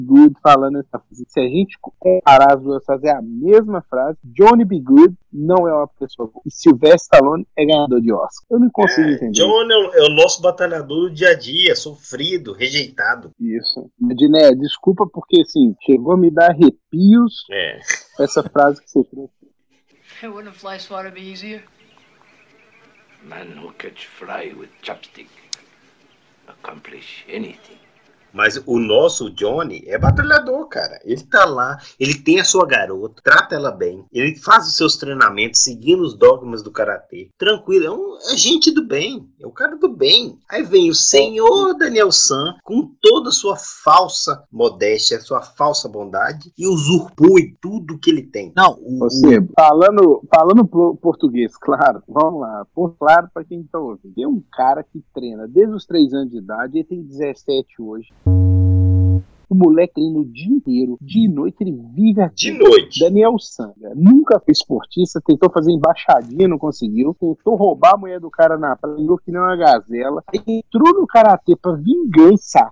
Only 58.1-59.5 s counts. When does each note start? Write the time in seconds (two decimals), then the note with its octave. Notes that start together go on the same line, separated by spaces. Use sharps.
58.26 F#2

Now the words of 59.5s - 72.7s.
O moleque treina o dia inteiro, de noite ele vive aqui. De noite. Daniel Sandra nunca foi esportista, tentou fazer embaixadinha, não conseguiu. Tentou roubar a mulher do cara na praia, que nem uma gazela. Entrou no karatê pra vingança.